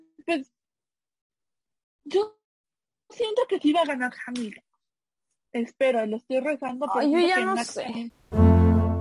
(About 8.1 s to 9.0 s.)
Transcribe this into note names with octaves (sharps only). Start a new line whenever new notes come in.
F2 A3